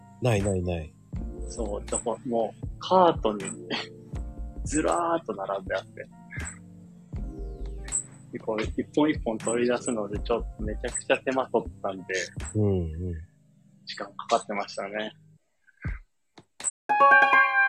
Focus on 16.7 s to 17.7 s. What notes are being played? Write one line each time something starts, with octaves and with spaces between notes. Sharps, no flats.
G#5
C#5
G5
G5
C6